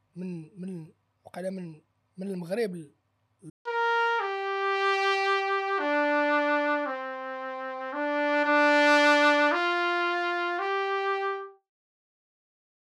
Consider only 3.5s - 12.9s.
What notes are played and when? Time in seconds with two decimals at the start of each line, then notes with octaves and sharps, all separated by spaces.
3.67 A#4
4.20 G4
5.79 D4
6.86 C4
7.93 D4
8.45 D4
9.52 F4
10.59 G4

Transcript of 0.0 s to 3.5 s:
من من وقيلا من من المغرب